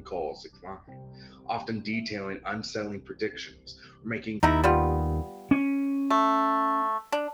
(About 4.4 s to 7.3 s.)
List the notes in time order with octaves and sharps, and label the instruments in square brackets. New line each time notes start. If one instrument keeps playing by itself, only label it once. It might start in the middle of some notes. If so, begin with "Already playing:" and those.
[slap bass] D#2 [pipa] D#4 E4 A#5
[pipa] G3 B3 F4
[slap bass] C#4
[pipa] A3
D4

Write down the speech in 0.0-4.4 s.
calls to Klein, often detailing unsettling predictions or making